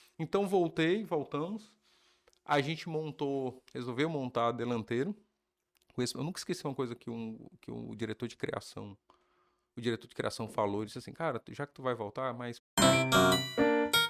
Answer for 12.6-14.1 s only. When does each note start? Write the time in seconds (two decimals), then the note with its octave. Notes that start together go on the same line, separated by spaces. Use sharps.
12.78 G2 C3 E4 C6
12.92 C3 D7
13.12 F#2 A#3
13.32 B5
13.58 A#3 D4
13.94 A#4 C#7